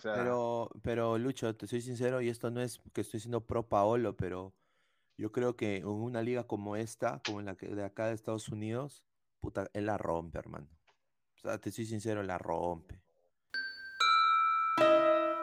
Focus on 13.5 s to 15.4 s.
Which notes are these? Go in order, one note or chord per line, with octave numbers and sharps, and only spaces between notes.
G6
E6 F6 D7
E4 D#5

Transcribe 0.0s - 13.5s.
sea, Pero, pero Lucho, te soy sincero, y esto no es que estoy siendo pro Paolo, pero yo creo que en una liga como esta, como en la que de acá de Estados Unidos, puta, él la rompe, hermano. O sea, te soy sincero, la rompe.